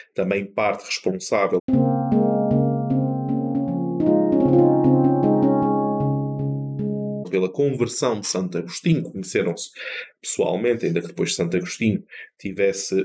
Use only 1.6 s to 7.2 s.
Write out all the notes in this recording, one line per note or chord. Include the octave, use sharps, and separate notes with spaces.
C4
C#3 A#3
G#3 A#3
C#3 A#3
C#3 C4
A#3 C#4
C#4
F3
D#4
G#3 F4
C#4
C4
C#3 C#4
F4
D#4
C#3 C4
C#4
G#3 D#4
C#4
G#3
C#3
C#3
G#3